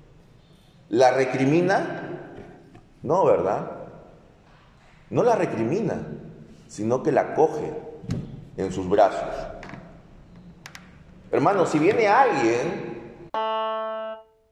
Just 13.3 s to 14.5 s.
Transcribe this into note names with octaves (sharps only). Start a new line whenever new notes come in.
A3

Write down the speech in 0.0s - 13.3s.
¿La recrimina? No, ¿verdad? No la recrimina, sino que la coge en sus brazos. Hermano, si viene alguien